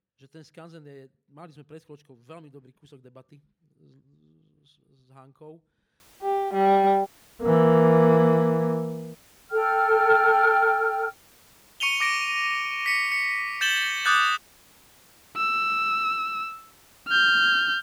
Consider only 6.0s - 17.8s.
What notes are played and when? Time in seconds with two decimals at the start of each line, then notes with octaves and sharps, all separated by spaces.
6.22 G4
6.53 G3
7.42 E3 A#3
9.52 A4 G5 F6
11.80 C#6 C#7 D#7 F7 G7
12.00 D6 A#6 D7
12.86 B6 C#7
13.12 C#7
13.61 G6 A6 E7 F#7 G7
14.05 D6 D#6 F#6 G6 A6 F#7
15.37 E6
17.07 F6 G6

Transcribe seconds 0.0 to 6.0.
že ten skanzen je, mali sme pred chvíľočkou veľmi dobrý kúsok debaty s, s, s Hankou